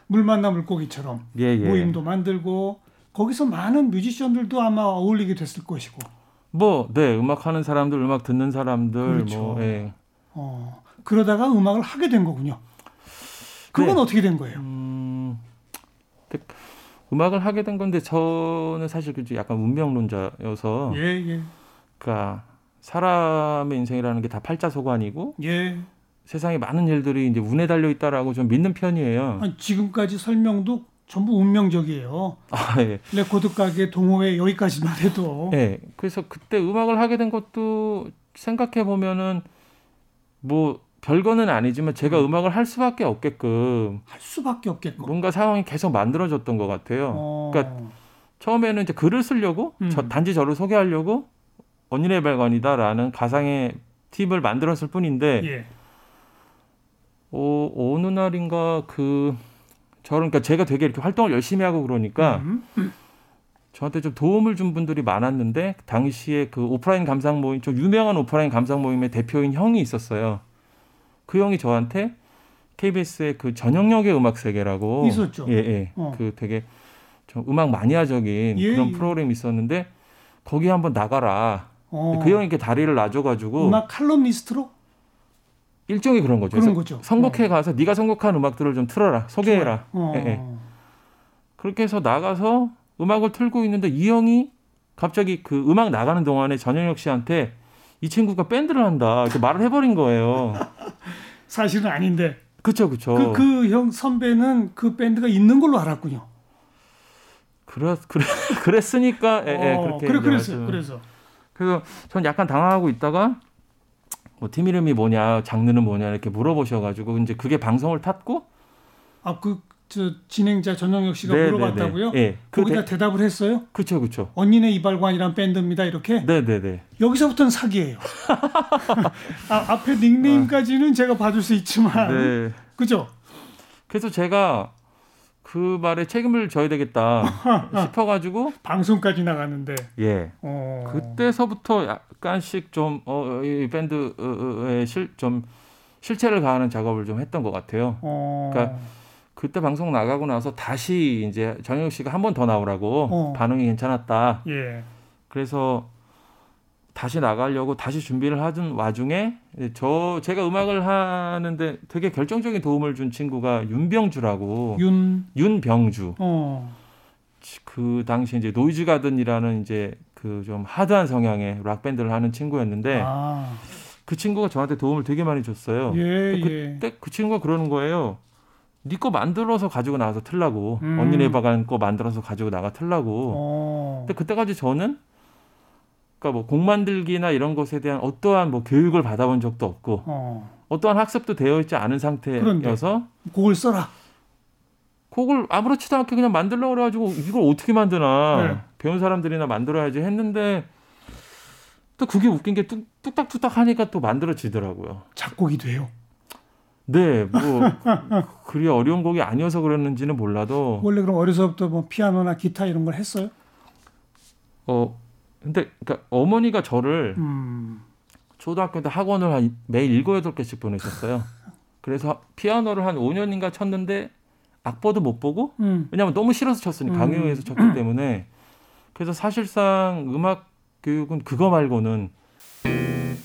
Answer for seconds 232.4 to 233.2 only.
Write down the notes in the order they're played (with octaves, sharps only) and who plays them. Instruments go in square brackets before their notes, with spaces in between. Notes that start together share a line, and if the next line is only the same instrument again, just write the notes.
[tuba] E2 [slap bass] C3 [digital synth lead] A#3 [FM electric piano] D#4 F4 F#4